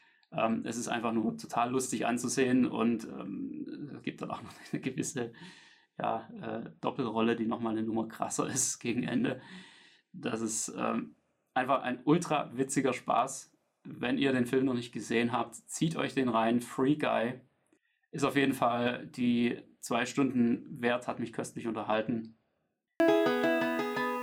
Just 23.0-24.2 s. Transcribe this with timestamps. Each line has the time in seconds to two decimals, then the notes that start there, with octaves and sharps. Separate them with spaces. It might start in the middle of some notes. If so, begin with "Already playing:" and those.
Already playing: E4
23.08 G#4
23.26 B3
23.43 E4
23.61 B3
23.79 G#4
23.96 B3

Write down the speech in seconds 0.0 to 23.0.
Ähm, es ist einfach nur total lustig anzusehen und ähm, es gibt dann auch noch eine gewisse ja, äh, Doppelrolle, die nochmal eine Nummer krasser ist gegen Ende. Das ist ähm, einfach ein ultra witziger Spaß. Wenn ihr den Film noch nicht gesehen habt, zieht euch den rein. Free Guy ist auf jeden Fall die zwei Stunden wert, hat mich köstlich unterhalten.